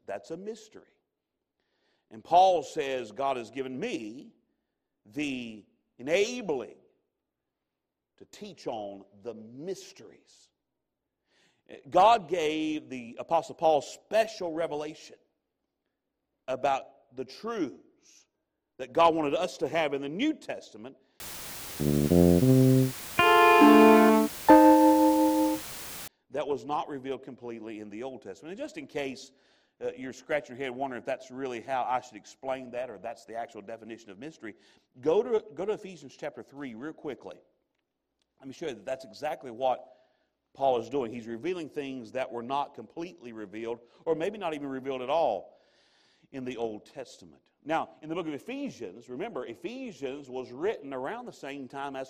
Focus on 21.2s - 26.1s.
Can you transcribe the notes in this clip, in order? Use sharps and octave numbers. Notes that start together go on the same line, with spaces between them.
D2
F2
C3
F4 G#4 A4
A3 D4
D#4 C5 A5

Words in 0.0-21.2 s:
That's a mystery. And Paul says, God has given me the enabling to teach on the mysteries. God gave the Apostle Paul special revelation about the truths that God wanted us to have in the New Testament